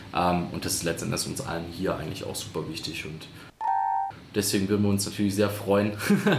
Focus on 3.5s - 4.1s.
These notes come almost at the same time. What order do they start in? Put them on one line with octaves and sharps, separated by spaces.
A5 A#5 G5